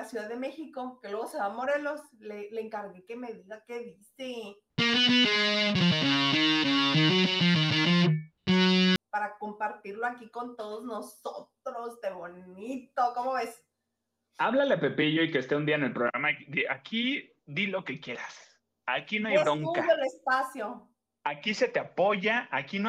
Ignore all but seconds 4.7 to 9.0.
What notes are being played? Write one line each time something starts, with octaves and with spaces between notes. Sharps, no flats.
A#3
B3
B3
G#3
F#3
F3
D#3
C#3
D#3
C#3
D#3
F#3
F#3
F3
D#3
D#3
F3
F#3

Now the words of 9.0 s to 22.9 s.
para compartirlo aquí con todos nosotros, de bonito, ¿cómo ves? Háblale a Pepillo y que esté un día en el programa. Aquí di lo que quieras. Aquí no hay bronca. el espacio. Aquí se te apoya, aquí no